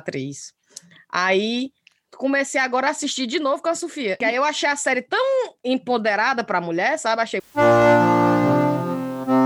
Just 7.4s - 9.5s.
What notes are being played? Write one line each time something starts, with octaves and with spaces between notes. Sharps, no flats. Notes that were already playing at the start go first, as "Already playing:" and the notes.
A#2 D4
F3
C3
C3
C3 C4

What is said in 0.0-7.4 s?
atriz. Aí comecei agora a assistir de novo com a Sofia. Que aí eu achei a série tão empoderada pra mulher, sabe? Achei